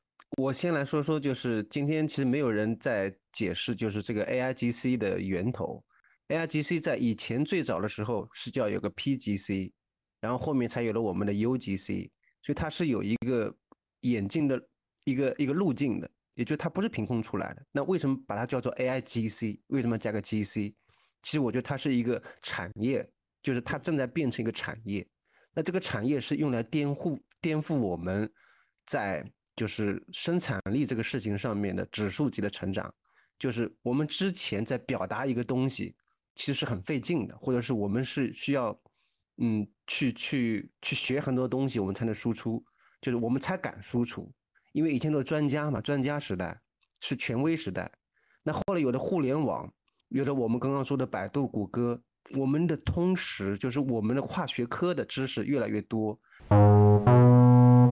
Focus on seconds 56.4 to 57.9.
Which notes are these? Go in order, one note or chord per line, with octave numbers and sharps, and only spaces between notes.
G#2
B2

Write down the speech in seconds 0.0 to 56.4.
我先来说说，就是今天其实没有人在解释，就是这个 AIGC 的源头。AIGC 在以前最早的时候是叫有个 PGC，然后后面才有了我们的 UGC，所以它是有一个演进的。一个一个路径的，也就它不是凭空出来的。那为什么把它叫做 AIGC？为什么加个 GC？其实我觉得它是一个产业，就是它正在变成一个产业。那这个产业是用来颠覆颠覆我们在就是生产力这个事情上面的指数级的成长。就是我们之前在表达一个东西，其实是很费劲的，或者是我们是需要嗯去去去学很多东西，我们才能输出，就是我们才敢输出。因为以前都是专家嘛，专家时代是权威时代。那后来有的互联网，有的我们刚刚说的百度、谷歌，我们的通识就是我们的跨学科的知识越来越多，